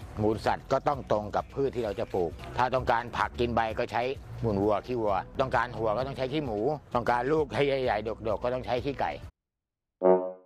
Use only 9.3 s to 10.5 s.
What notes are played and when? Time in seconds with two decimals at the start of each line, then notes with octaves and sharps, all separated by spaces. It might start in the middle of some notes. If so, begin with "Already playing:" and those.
10.03 F#2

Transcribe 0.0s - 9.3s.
มูลสัตว์ก็ต้องตรงกับพืชที่เราจะปลูก ถ้าต้องการผักกินใบก็ใช้มูลวัวขี้วัว ต้องการหัวก็ต้องใช้ขี้หมูต้องการลูกให้ใหญ่ๆดกๆ ก็ต้องใช้ขี้ไก่